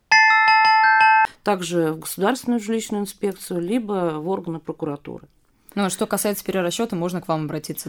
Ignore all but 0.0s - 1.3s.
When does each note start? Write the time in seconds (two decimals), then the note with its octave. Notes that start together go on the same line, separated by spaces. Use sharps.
0.12 A5 A6 C7
0.30 E6
0.48 A5
0.65 A5
0.84 G6
1.01 A5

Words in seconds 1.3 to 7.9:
также в государственную жилищную инспекцию, либо в органы прокуратуры. Ну, а что касается перерасчета, можно к вам обратиться,